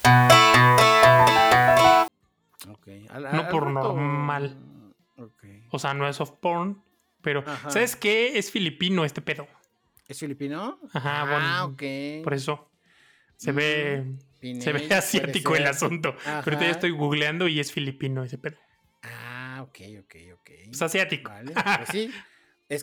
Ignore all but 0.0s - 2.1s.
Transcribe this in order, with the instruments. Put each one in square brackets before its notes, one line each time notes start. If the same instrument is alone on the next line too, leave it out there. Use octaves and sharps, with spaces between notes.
[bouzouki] B2 [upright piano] F#5
[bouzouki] A3 E4
B2
A3 E4
[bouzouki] B2 [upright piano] E5
[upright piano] A5
[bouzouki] A3 E4
[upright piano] G5
[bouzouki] B2 [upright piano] F#5
[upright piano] E5
[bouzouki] A3 E4
[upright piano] F#5